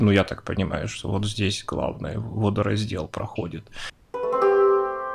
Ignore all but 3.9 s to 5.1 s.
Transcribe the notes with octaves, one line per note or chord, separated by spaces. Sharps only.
B4
A3
C4
G4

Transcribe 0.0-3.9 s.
Ну, я так понимаю, что вот здесь главное, водораздел проходит.